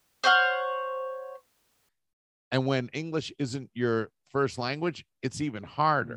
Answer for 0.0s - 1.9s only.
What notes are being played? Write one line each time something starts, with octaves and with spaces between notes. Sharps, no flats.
C5 C#5 F#5 F6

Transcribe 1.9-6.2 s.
And when English isn't your first language, it's even harder.